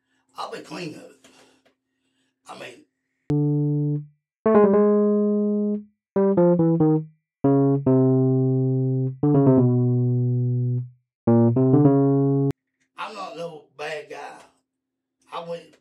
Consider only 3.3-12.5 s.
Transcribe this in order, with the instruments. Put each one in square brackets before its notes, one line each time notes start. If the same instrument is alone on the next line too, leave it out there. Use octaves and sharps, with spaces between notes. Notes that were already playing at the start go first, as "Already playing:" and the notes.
Already playing: [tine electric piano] D3
A3
G#3
G3
G#3
G3
F3
E3
D#3
C#3
C3
D3
C#3
C3
B2
A#2
C3
D3
C#3